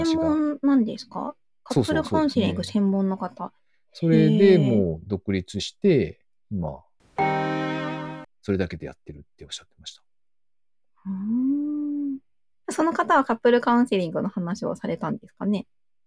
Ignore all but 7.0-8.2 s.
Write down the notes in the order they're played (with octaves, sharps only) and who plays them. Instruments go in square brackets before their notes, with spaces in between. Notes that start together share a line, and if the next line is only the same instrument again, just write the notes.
[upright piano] D#3 G3 A#5 [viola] C4 D#4 [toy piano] G5